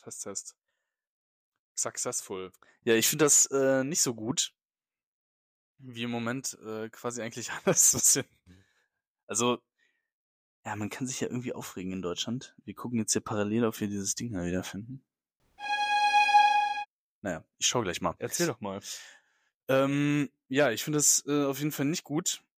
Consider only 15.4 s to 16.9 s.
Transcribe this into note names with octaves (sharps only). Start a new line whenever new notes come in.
G#5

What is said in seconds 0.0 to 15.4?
Test, Test. Successful. Ja, ich finde das äh, nicht so gut. Wie im Moment äh, quasi eigentlich alles. Was wir, also, ja, man kann sich ja irgendwie aufregen in Deutschland. Wir gucken jetzt hier parallel, ob wir dieses Ding mal wiederfinden.